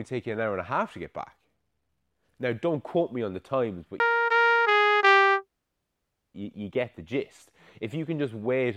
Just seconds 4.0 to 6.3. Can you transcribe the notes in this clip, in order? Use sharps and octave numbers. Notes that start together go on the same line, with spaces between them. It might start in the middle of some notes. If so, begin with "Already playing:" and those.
Already playing: A#4
A#4
G#4
G4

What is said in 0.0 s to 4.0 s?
take you an hour and a half to get back. Now, don't quote me on the times, but